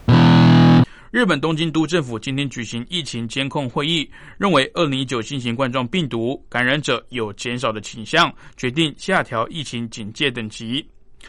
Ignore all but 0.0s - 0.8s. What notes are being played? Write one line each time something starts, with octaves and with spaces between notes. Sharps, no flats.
B2 E3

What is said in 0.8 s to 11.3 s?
日本东京都政府今天举行疫情监控会议，认为二零一九新型冠状病毒感染者有减少的倾向，决定下调疫情警戒等级。